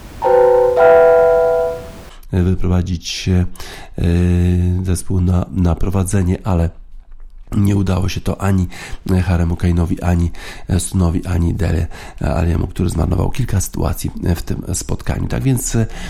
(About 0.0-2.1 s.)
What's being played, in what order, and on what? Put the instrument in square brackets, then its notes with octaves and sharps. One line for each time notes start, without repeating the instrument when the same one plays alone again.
[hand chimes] F#4 B4 C5 G5 A5 A#5
B4 E5 F#5 G5 B5 F6